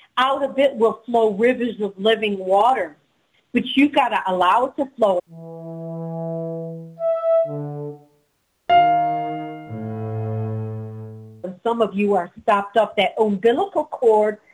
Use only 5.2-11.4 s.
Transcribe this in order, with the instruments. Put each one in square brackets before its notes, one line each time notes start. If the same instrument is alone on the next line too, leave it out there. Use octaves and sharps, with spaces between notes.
[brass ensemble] E3
E5
D3
[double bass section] D#3 [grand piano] F5
[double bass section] A2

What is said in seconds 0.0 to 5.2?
Out of it will flow rivers of living water. But you got to allow it to flow.